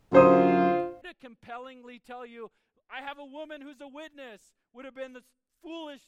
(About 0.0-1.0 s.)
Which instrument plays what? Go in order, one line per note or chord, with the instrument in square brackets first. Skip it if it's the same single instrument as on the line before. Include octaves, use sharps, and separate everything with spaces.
[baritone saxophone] F#2 [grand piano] D3 C5 D#6 [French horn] F4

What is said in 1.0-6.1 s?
to compellingly tell you, I have a woman who's a witness, would have been the foolish